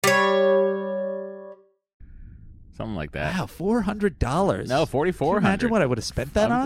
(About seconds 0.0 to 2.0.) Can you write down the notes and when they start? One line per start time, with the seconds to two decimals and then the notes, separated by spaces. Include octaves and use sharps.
0.04 G3 C#5